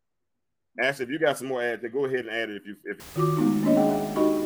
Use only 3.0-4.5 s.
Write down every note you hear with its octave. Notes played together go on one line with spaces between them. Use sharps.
D#3 F4 F#4 D6
G#3 A3 B3 D#4
A#3 B3 C#4 D4 C#5 D#5
G#4 D#5 F#5 G5
G#4 E5
D#4 F#4 G4 D#5 B5 C#6